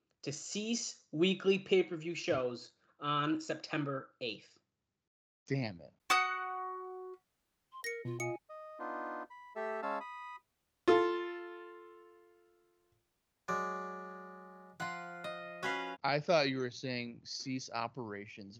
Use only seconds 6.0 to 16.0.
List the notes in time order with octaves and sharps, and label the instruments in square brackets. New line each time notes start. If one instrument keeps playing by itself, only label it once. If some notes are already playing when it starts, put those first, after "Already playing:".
[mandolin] F#4 F#5 D#6 F#6
[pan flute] C6
[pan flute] A#4 [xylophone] A#6 C#7
[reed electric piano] B2 [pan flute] F4
[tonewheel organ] F4 D#5 [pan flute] G#5 [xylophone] C#7
[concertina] D#5
B3 D4 D#4 F4
B5
A3 G4 A4 E5 E6
G#3 C#4 F5 A5 E6
B5 D#6
[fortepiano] F4 A4
[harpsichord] F#3 G#3 D5
[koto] F3 F4 [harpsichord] F#5
[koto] D#5
[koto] C#4 B4 F5 [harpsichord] F#4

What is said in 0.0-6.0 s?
to cease weekly pay per view shows on September 8th. damn it!